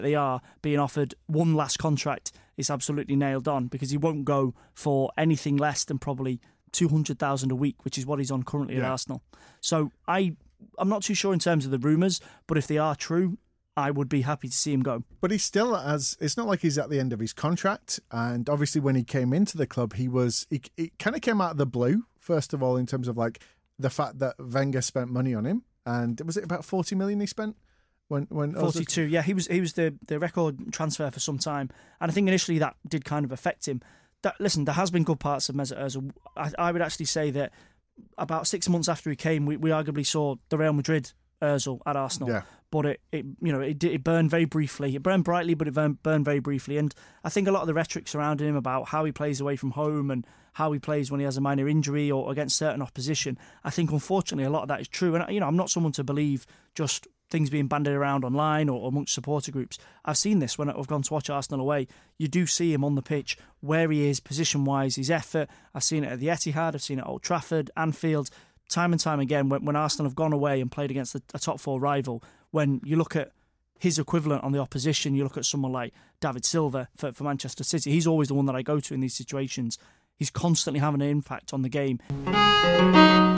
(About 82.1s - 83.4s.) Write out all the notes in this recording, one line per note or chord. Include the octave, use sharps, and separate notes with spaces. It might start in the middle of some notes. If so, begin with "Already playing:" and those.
Already playing: C#3
F#3
G#3 G#4
F3
F#3
F#3 D#4
F#3